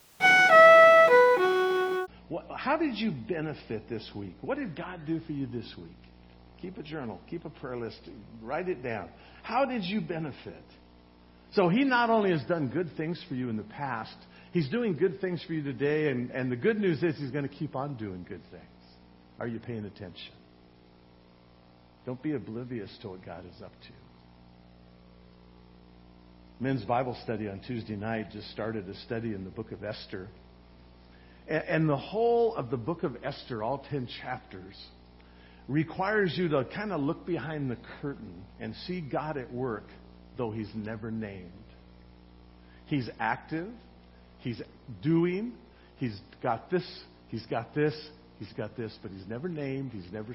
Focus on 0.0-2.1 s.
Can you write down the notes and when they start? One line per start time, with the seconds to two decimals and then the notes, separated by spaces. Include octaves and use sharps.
0.22 F#5
0.51 E5
1.10 B4
1.39 F#4